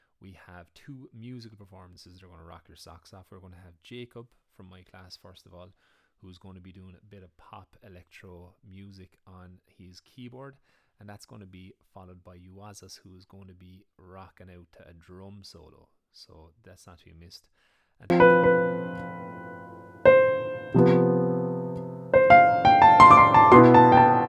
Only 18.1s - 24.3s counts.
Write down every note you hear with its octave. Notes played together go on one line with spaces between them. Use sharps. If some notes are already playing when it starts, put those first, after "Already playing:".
Already playing: F3 C4 F4
B4
B4
C5
C3 F3 B3
C5
F5
G5
A5
C6
D6
C6
A5
B2 B3 E4 C6
A5
G5
A5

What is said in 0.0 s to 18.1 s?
We have two musical performances that are going to rock your socks off. We're going to have Jacob from my class, first of all, who's going to be doing a bit of pop electro music on his keyboard. And that's going to be followed by Uazas, who is going to be rocking out to a drum solo. So that's not to be missed. And